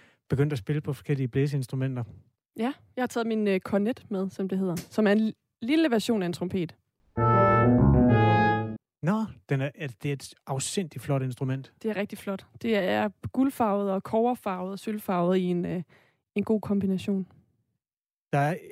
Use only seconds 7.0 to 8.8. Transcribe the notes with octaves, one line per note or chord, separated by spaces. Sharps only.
A#2 A4
G3
A#2
B2
C#2
B2
A2 G#4
F3
A2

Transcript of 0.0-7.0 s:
begyndte at spille på forskellige blæseinstrumenter. Ja, jeg har taget min øh, med, som det hedder. Som er en lille version af en trompet.